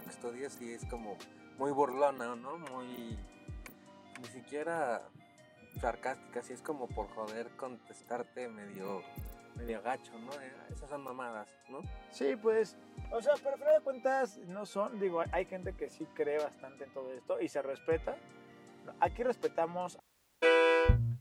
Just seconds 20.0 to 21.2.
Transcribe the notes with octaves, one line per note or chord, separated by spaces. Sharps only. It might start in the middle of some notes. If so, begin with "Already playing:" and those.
E4 G4 B4
A#2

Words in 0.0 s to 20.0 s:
que estudia, sí es como muy burlona, ¿no? Muy. ni siquiera sarcástica, sí es como por joder contestarte medio. medio gacho, ¿no? Eh, Esas son mamadas, ¿no? Sí, pues, o sea, pero final de cuentas no son, digo, hay gente que sí cree bastante en todo esto y se respeta. Aquí respetamos